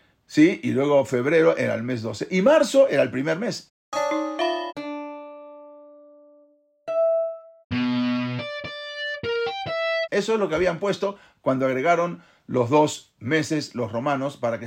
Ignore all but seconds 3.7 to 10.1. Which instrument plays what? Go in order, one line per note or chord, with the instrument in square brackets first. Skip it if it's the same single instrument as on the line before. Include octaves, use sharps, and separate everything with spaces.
[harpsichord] C#4 D4 [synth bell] D#6
[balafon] D#4
[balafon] F4 [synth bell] E5 F5 B5
[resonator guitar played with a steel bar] D4
E5
[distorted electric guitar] B2
D5
D5
A#4
G5
E5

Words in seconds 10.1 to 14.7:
Eso es lo que habían puesto cuando agregaron los dos meses los romanos para que